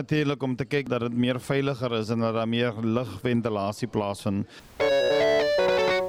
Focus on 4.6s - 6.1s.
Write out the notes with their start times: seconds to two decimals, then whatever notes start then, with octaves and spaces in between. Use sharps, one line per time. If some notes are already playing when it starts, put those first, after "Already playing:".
4.81 D3 C#5
4.90 C#3
5.00 B2
5.09 D3
5.20 E5
5.40 D5
5.58 F#3 B4
5.69 B4
5.78 A4
5.88 F#4